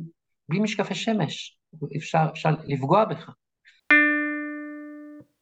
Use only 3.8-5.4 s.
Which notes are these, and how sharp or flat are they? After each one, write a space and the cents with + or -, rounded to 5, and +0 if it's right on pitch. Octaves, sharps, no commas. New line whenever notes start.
D4 +20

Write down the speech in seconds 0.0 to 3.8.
בלי משקפי שמש, אפשר, אפשר לפגוע בך.